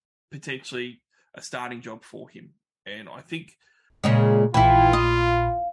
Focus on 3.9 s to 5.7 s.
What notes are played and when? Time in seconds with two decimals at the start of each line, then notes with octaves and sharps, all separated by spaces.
4.04 A#2 C#3 G#3
4.54 A#1 A#2 E3 E4 F4 G5 B5
4.93 D#5 F5